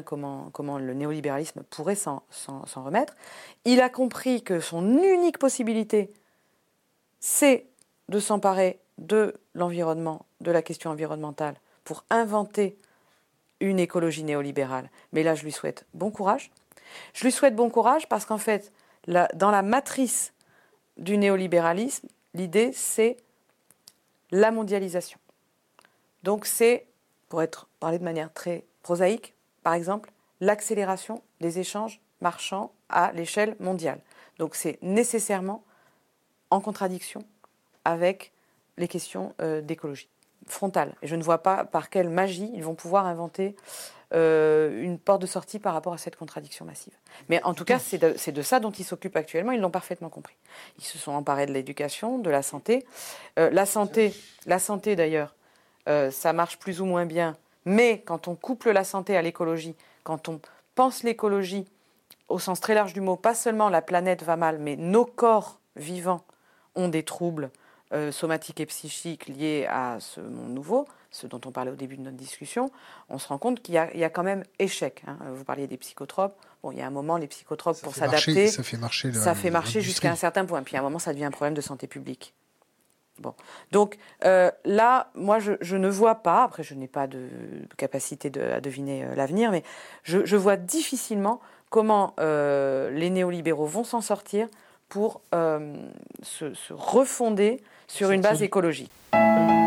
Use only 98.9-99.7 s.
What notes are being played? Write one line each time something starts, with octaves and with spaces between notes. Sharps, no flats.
A2 E5 G#5
E3
E5 G#5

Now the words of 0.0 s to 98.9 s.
comment, comment le néolibéralisme pourrait s'en remettre. Il a compris que son unique possibilité, c'est de s'emparer de l'environnement, de la question environnementale, pour inventer une écologie néolibérale. Mais là, je lui souhaite bon courage. Je lui souhaite bon courage parce qu'en fait, dans la matrice du néolibéralisme, l'idée, c'est la mondialisation. Donc c'est, pour être parlé de manière très prosaïque, par exemple, l'accélération des échanges marchands à l'échelle mondiale. Donc c'est nécessairement en contradiction avec les questions euh, d'écologie frontale. Et je ne vois pas par quelle magie ils vont pouvoir inventer euh, une porte de sortie par rapport à cette contradiction massive. Mais en tout cas, c'est de, ça dont ils s'occupent actuellement. Ils l'ont parfaitement compris. Ils se sont emparés de l'éducation, de la santé. Euh, la santé, la santé d'ailleurs, euh, ça marche plus ou moins bien. Mais quand on couple la santé à l'écologie, quand on pense l'écologie au sens très large du mot, pas seulement la planète va mal, mais nos corps vivants ont des troubles somatiques et psychiques liés à ce monde nouveau, ce dont on parlait au début de notre discussion, on se rend compte qu'il y, a quand même échec. Hein. Vous parliez des psychotropes. Bon, il y a un moment, les psychotropes, pour s'adapter, ça fait marcher, ça fait marcher jusqu'à un certain point. Puis à un moment, ça devient un problème de santé publique. Bon, donc euh, là, moi, je, ne vois pas. Après, je n'ai pas de, capacité de, à deviner euh, l'avenir, mais je, vois difficilement comment euh, les néolibéraux vont s'en sortir pour se, refonder sur une base écologique.